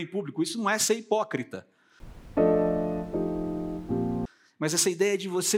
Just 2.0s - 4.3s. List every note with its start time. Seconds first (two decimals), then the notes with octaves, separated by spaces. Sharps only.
2.37 F3 A3 D4 A4 D#5
3.13 F3 A3 D#4 G4
3.89 A#2 F3 C4 G4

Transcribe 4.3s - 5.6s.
mas essa ideia de você